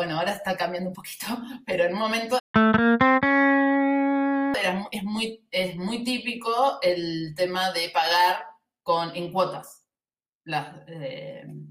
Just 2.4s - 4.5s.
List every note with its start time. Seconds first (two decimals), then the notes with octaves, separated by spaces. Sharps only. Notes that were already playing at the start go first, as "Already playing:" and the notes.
2.56 A3
2.74 A3
2.78 A#3
3.01 C4
3.23 C#4